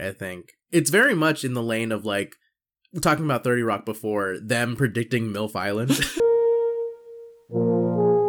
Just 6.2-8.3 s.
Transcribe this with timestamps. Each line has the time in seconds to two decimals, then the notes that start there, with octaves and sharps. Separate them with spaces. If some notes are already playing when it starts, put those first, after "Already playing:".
Already playing: A#4
7.51 A#2 F3 A#4
7.96 G#4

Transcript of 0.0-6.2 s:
I think it's very much in the lane of like talking about Thirty Rock before them predicting MILF Island.